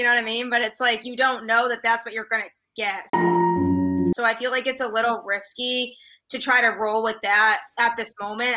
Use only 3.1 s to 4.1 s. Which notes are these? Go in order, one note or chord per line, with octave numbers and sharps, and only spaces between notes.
F3 A#5
F#2
F3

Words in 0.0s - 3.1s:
You know what I mean? But it's like you don't know that that's what you're going to get.